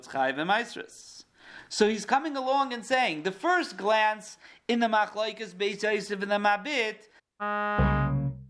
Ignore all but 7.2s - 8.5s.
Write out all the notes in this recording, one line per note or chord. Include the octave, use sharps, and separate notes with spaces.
G#3
C2 C#3 F#3 A#3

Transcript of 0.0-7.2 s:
it's chayav meisers. So he's coming along and saying the first glance in the Machlaikas Beis Yosef and the Mabit